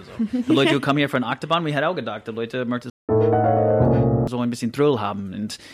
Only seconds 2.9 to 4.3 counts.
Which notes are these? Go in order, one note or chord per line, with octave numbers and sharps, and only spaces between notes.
A2 A3 D#4 A4
A#4
D#5 F#5
C#5 F5
C5 D#5
C5 D#5
C2 A#2 A3 C#4